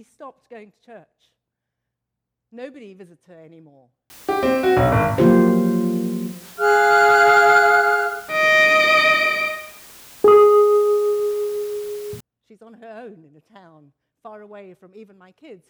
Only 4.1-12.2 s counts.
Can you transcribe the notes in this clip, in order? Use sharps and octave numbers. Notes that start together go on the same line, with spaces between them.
G4
C4
F#4
B1
G#1
F3 F#3 A#3 F4 G4 C5
G#4 F5 F6 F#6
D#5 D7
G#4 D#6